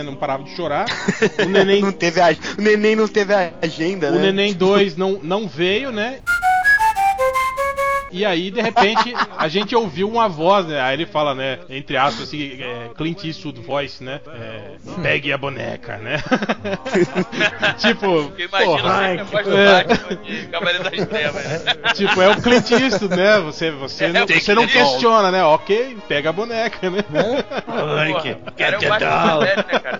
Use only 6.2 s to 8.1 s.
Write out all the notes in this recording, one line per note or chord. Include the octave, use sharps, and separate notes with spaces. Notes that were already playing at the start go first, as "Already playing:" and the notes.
F6
F#5
G#6
A5
G5
C5
C6
C#5
C#5